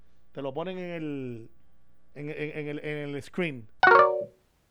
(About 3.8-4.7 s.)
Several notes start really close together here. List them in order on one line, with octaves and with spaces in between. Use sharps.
F#5 F#4 A#4 C#5 D5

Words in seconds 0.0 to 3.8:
Te lo ponen en el, en, el, en el screen.